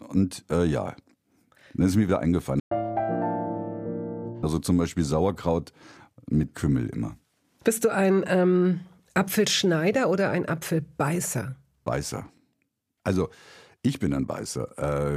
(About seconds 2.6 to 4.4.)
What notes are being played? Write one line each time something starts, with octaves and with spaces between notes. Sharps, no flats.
A2 D5 F5
E5 G5
F3 A#3 D4
F5 A5
A2
F3 A#3 D4
A#2